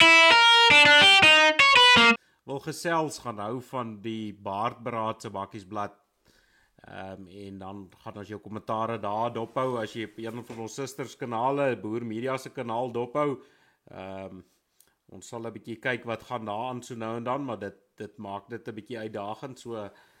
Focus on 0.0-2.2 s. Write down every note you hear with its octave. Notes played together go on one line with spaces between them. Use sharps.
E4
A#4
D4
D4
G4
D#4
C#5
B4
A#3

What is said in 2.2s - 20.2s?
wil gesels gaan hou van die Baardbraad se Bakkiesblad Ehm um, en dan gaan ons jou kommentare daar dophou as jy een van ons susters kanale, Boer Media se kanaal dophou. Ehm um, ons sal 'n bietjie kyk wat gaan daar aan so nou en dan, maar dit dit maak dit 'n bietjie uitdagend. So